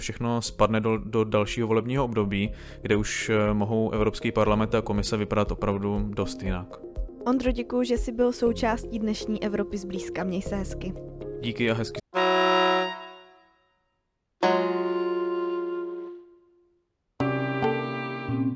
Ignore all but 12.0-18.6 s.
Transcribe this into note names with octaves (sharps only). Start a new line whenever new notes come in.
F#3 E4 A#5
F#3 G#3 F4
C3 D#3 F#3 C#4 E4 G4 D5
A#3 A4 G5
A#2 C4 C#4